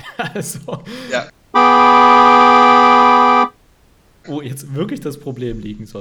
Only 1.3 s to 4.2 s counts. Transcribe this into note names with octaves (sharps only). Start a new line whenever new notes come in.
B3 G#4 G5 B5 D6